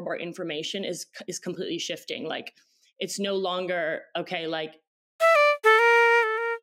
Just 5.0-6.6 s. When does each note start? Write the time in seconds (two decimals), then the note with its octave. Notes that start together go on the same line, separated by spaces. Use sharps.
5.21 E5
5.36 D5
5.64 A4
5.79 A#4
6.23 A4
6.38 A#4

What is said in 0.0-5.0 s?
our information is is completely shifting like it's no longer okay like